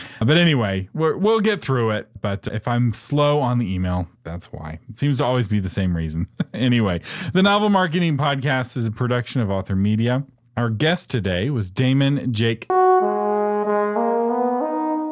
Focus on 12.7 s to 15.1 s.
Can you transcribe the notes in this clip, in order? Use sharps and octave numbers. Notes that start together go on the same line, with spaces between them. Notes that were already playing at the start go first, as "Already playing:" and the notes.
Already playing: F#4
G#3
G#3
A#3
B3
D#4